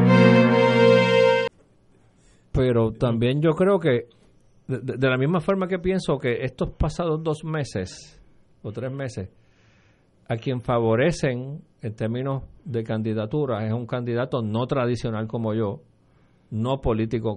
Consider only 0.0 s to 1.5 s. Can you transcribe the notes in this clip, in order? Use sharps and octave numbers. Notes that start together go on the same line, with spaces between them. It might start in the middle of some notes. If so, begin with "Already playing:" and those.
Already playing: B2 F#3 A#3
A#4 C5
A#4 C5